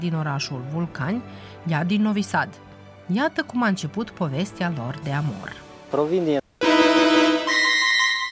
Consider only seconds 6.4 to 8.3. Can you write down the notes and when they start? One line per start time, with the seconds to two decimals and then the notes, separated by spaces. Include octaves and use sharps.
6.61 D#4 E4 B4
7.47 C6 A#6 B6